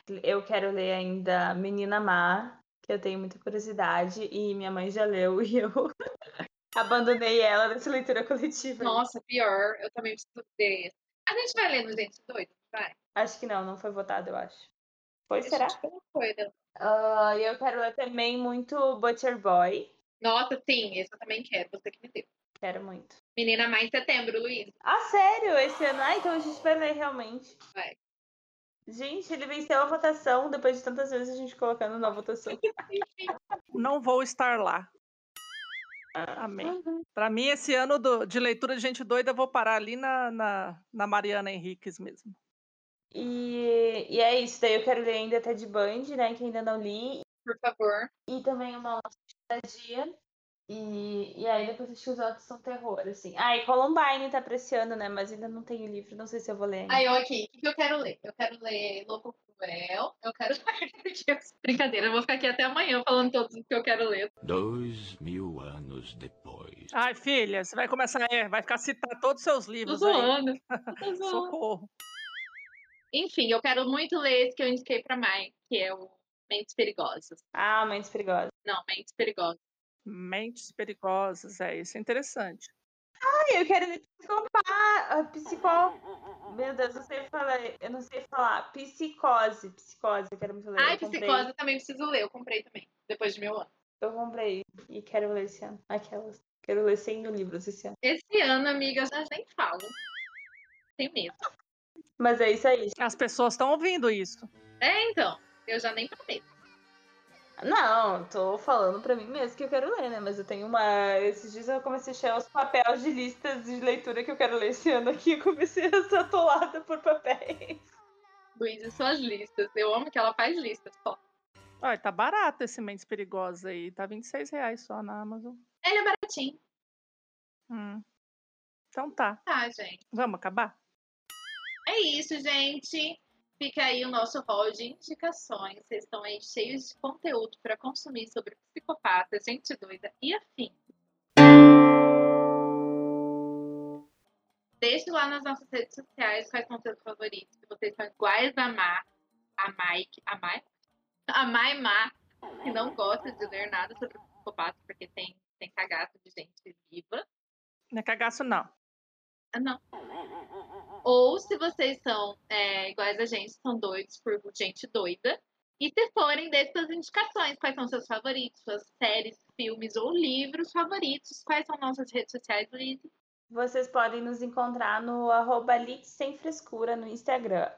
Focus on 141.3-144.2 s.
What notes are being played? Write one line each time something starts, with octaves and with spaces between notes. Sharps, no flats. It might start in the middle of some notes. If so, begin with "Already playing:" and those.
D3 C4 D4